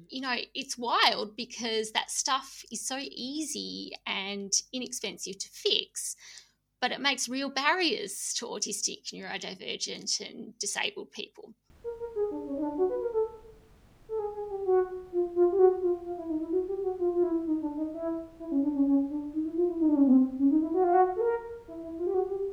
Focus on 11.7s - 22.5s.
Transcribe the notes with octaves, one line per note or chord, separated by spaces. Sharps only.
A#4
A#4
G#4
D4
C#4
D#4
D4
F#4
B4
A#4
A4
A4
G#4
G#4
G4
F#4
F4
F4
G4
F#4
F4
F4
E4
D#4
E4
F#4
G4
F#4
F4
F4
E4
D#4
D4
D#4
E4
E4
C#4
D4
C#4
C#4
D4
D#4
E4
F4
E4
D#4
D4
C#4
B3
C4
C#4
D#4
E4
F#4
F4
F#4
A4
A#4
E4
E4
F4
G4
F#4
G4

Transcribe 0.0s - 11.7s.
you know it's wild because that stuff is so easy and inexpensive to fix but it makes real barriers to autistic, neurodivergent, and disabled people.